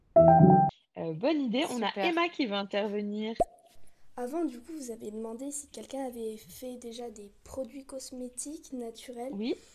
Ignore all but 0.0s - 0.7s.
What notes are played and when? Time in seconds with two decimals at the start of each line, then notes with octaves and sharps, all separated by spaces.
0.16 E2 E5
0.28 G5
0.39 D3 F#3 G5
0.50 G5